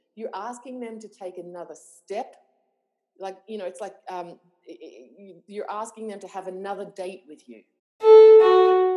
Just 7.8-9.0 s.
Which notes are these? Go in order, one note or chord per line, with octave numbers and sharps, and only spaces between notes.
A4
F#4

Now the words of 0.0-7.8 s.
you're asking them to take another step. Like, you know, it's like um, you're asking them to have another date with you